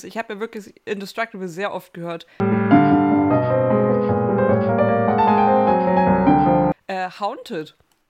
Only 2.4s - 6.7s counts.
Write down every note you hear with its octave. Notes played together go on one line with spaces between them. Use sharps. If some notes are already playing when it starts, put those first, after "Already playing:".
Already playing: A2 G3
G3
D3 F5
D3
G2
B2 D#5
C4
G#3
B3
A#2
G3
C5
A2 C#5
A#3
D5
A#3
G#3 F#5
A5
G#3 G#5
G5
C4
F#3 G#5
F#3
G#5
C2
D3 G5
F3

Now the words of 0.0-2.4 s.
Ich habe ja wirklich Indestructible sehr oft gehört.